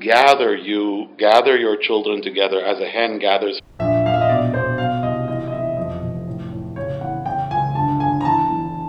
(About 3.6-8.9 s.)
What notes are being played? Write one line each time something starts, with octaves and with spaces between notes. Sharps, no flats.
A#1 E5
A#1 F5
E5
D#5
B2 D5
B2 C5
B2 F5
C2 D#5
E3 D#5
D#5
E3 E5
F2 D#5
F1
A2
A2
C#3 C#5
E3 F#5
C#3 G5
C#2 G#5
G1 A5
G1 G#5
A#5
E3 A5
E3